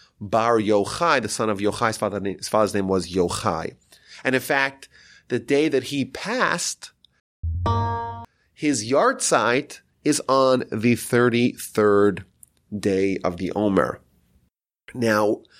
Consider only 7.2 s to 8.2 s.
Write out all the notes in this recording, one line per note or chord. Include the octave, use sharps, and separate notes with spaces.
E2
F2
G2 A#3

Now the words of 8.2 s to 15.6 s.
his yahrzeit is on the 33rd day of the Omer. Now,